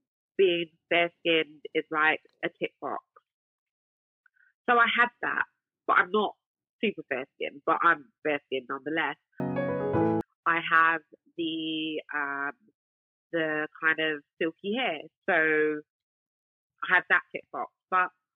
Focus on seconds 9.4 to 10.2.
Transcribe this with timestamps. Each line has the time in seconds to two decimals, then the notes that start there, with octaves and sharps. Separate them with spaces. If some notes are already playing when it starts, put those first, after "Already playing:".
Already playing: C#3 F#3 B3 D#5
9.56 C#5
9.68 B4
9.80 G#4
9.93 A2 E3 A3 B4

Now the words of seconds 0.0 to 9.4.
being fair skinned is like a tick box. So I had that, but I'm not super fair skinned, but I'm fair skinned nonetheless.